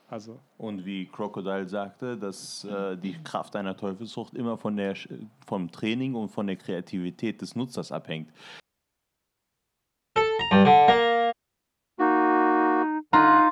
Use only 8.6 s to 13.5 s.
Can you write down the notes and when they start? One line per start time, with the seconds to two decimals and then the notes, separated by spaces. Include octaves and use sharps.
10.16 A4
10.39 A#5
10.51 G2
10.65 D3
10.88 A#3
11.99 A#3 D#4 F#4
13.13 D3 D#4 F4 A#5 F#6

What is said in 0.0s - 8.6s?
Also, Und wie Crocodile sagte, dass äh, die Kraft einer Teufelsfrucht immer von der, vom Training und von der Kreativität des Nutzers abhängt.